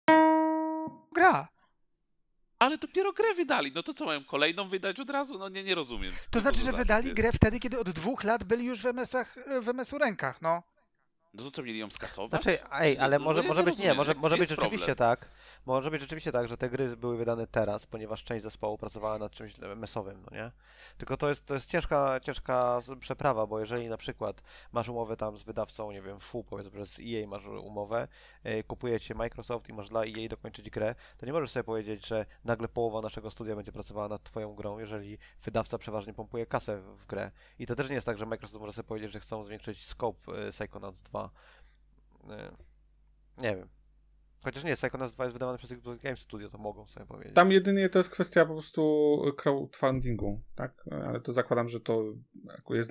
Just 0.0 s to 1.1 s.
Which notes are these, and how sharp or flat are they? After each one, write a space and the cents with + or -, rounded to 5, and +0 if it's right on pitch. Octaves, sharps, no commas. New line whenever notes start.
D#4 +30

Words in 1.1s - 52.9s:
gra. Ale dopiero grę wydali. No to co, mają kolejną wydać od razu? No nie, nie rozumiem. To znaczy, że za wydali grę jest? wtedy, kiedy od dwóch lat byli już w MS-ach, w MS-u rękach, no. No to co, mieli ją skasować? Znaczy, ej, ale No może, ja może nie być nie, rozumiem, może, gdzie może być rzeczywiście problem? tak. Może być rzeczywiście tak, że te gry były wydane teraz, ponieważ część zespołu pracowała nad czymś mesowym, no nie? Tylko to jest, to jest ciężka, ciężka przeprawa, bo jeżeli na przykład masz umowę tam z wydawcą, nie wiem, FU, powiedzmy, że z EA masz umowę, yy, kupujecie Microsoft i masz dla EA dokończyć grę, to nie możesz sobie powiedzieć, że nagle połowa naszego studia będzie pracowała nad twoją grą, jeżeli wydawca przeważnie pompuje kasę w grę. I to też nie jest tak, że Microsoft może sobie powiedzieć, że chcą zwiększyć scope yy, Psychonauts 2. Yy, Nie wiem. Chociaż nie, Psychonauts 2 jest wydawany przez Xbox Game Studio, to mogą sobie powiedzieć. Tam jedynie to jest kwestia po prostu crowdfundingu, tak? Ale to zakładam, że to jest